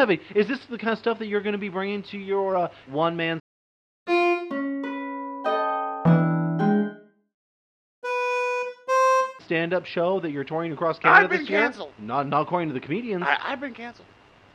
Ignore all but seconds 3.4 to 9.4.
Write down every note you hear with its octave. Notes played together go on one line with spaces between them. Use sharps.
F4
C#4
B4
A4 D#5 G5
E3 B3 D4 E4
G#3 G#4 G5
B4
C5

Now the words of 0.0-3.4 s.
have it. Is this the kind of stuff that you're going to be bringing to your uh, one-man